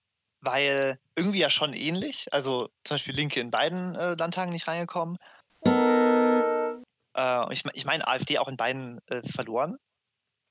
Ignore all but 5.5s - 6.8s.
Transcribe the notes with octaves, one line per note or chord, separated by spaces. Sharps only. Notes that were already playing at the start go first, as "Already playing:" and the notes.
B3 D#4 A4 A#4